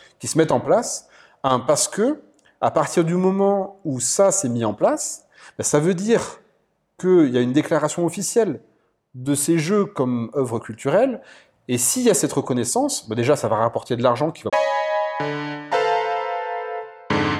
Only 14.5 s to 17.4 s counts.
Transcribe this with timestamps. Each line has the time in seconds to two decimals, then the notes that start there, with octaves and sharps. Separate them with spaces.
14.53 C#5 D#5 G#5 B5
15.20 D3
15.72 A4 B4 C5 F5 A5 A#5
17.10 F2 G#2 D3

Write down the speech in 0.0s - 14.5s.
qui se mettent en place, hein, parce que à partir du moment où ça s'est mis en place, ben, ça veut dire qu'il y a une déclaration officielle de ces jeux comme œuvres culturelles. Et s'il y a cette reconnaissance, ben déjà, ça va rapporter de l'argent qui va